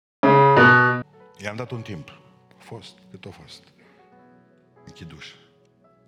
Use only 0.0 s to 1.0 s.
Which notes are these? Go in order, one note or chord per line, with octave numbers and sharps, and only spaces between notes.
C#3
B2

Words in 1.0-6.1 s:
I-am dat un timp. A fost cât a fost. Închid ușa.